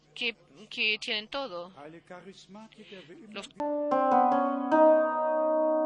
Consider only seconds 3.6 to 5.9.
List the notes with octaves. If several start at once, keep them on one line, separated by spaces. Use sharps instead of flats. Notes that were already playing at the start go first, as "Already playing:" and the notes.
Already playing: D4
C4
B3
C#4
D#4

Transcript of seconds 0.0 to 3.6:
que, que tienen todo? Los,